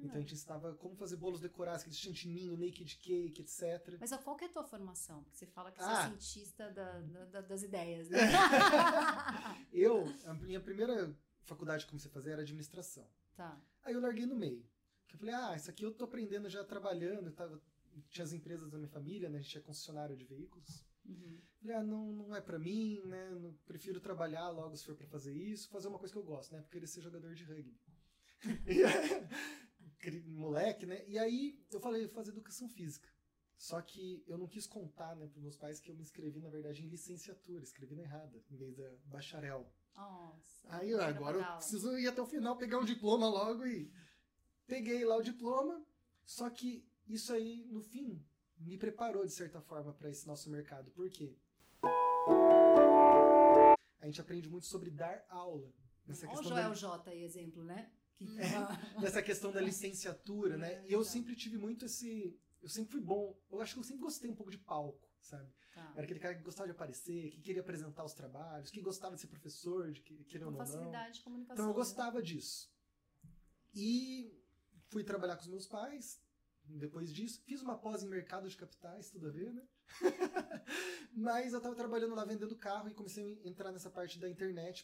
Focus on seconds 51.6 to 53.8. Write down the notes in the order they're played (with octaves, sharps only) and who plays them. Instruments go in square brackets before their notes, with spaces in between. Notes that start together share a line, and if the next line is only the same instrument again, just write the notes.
[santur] B4 G#5
A3 E4 F#4
F#5
D4 A5
D4 A4
F#4 A4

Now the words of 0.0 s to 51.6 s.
Então a gente ensinava como fazer bolos decorados, aquele chantininho, naked cake, etc. Mas qual que é a tua formação? Porque você fala que você é Ah. cientista da- da- das ideias, né? eu, a minha primeira faculdade que comecei a fazer era administração. tá. Aí eu larguei no meio. Que eu falei, ah, isso aqui eu tô aprendendo já trabalhando, eu tava, tinha as empresas da minha família, né? A gente é concessionário de veículos. Uhum. Falei, ah, não, não é pra mim, né? Não- prefiro trabalhar logo se for pra fazer isso, fazer uma coisa que eu gosto, né? Porque querer ser jogador de rugby. E Moleque, né? E aí eu falei, vou fazer educação física. Só que eu não quis contar, né, pros meus pais que eu me inscrevi, na verdade, em licenciatura, escrevi na errada, em vez da bacharel. Nossa. Aí agora eu preciso ir até o final, pegar um diploma logo e peguei lá o diploma. Só que isso aí, no fim, me preparou de certa forma para esse nosso mercado. Por quê?